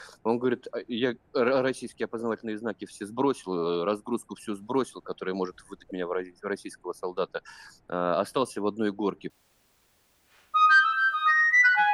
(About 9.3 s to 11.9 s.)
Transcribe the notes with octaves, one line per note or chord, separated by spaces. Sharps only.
D#6
G6
E6
G6
D#6
A#6
B6
F#6
G#5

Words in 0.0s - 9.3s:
Он говорит, «А я российские опознавательные знаки все сбросил, разгрузку всю сбросил, которая может выдать меня в российского солдата. Э, остался в одной горке.